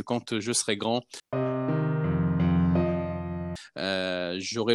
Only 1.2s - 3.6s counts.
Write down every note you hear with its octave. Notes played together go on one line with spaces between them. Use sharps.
C3 D#5
D#3
F2
F2
F3 D#5